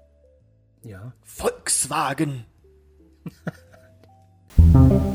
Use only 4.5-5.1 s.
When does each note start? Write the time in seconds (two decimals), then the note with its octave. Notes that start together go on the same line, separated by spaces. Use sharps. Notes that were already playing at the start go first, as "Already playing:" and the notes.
4.58 E2
4.74 C3
4.91 G3